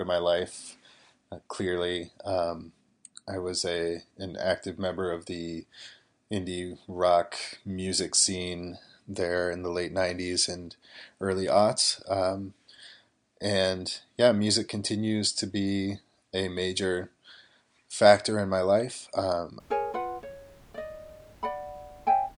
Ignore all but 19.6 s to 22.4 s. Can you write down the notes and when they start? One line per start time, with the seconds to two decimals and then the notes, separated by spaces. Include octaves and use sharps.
19.70 G#4 A#4 C#5 G#5
19.94 F4 B4 F#5
20.23 C#5
20.74 D5 D#5
21.43 D5 F#5 B5
22.07 C#5 E5 G5 G#5